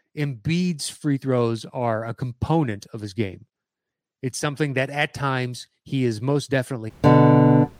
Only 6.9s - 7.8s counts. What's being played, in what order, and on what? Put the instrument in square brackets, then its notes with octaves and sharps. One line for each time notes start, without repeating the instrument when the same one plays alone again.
[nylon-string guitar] B2 D3